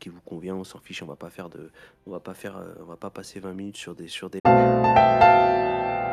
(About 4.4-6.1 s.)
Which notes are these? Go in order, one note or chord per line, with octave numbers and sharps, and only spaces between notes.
C2 B2 A3 C4 F5 A5
A5
E5 G5
F5 A5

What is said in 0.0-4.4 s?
qui vous convient. On s'en fiche, on va pas faire de, on va pas faire, euh, on va pas passer 20 minutes sur des, sur des